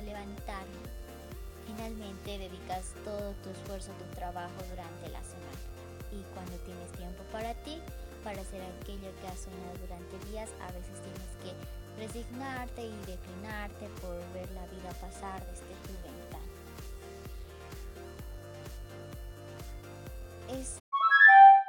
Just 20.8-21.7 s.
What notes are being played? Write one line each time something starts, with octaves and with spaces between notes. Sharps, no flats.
C#6
E6
G#6
A6
G5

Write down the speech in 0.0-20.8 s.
levantarme. Finalmente dedicas todo tu esfuerzo, tu trabajo durante la semana. Y cuando tienes tiempo para ti, para hacer aquello que has soñado durante días, a veces tienes que resignarte y declinarte por ver la vida pasar desde tu Es